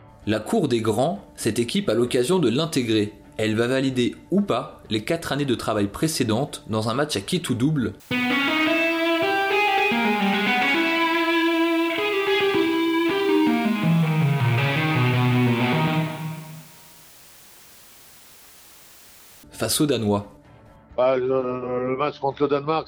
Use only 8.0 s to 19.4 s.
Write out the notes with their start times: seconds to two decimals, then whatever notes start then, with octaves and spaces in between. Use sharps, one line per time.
8.11 B3
8.30 C#4
8.48 D#4
8.67 E4
9.23 G4
9.50 G#4
9.67 G4
9.78 G#4
9.92 A#3
10.05 G#3
10.20 G3
10.33 G#3
10.46 B3
10.61 C#4
10.74 E4
11.99 G#4
12.13 G4
12.27 G#4
12.41 G4
12.55 E4
13.11 G4
13.29 D#4
13.47 A#3
13.65 G#3
13.83 E3
14.02 D#3
14.21 C#3
14.40 A#2
14.58 C#3
14.76 D#3
14.95 B2
15.13 B2
15.32 B2
15.46 A#2
15.60 B2
15.73 D#3
15.87 D#3